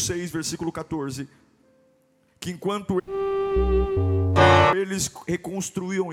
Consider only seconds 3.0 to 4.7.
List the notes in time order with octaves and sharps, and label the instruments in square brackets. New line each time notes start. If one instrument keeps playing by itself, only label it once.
[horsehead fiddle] G4
[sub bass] B1
F#2
[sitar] A#2 D3 F#3 [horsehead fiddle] F4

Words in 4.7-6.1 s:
eles reconstruíam